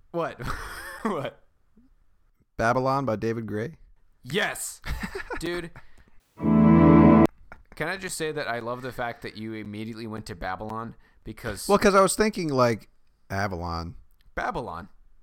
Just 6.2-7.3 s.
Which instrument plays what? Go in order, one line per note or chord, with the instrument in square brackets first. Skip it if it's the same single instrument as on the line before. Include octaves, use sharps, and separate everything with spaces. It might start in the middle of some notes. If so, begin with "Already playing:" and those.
[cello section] E2 D3 A3 E4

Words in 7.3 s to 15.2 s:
Can I just say that I love the fact that you immediately went to Babylon because Well, because I was thinking like Avalon, Babylon,